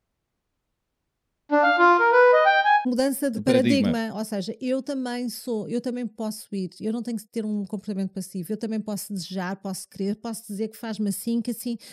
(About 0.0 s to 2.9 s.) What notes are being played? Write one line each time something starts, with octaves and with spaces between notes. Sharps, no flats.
D4
F5
F4
A#4
B4
D#5
G5
G#5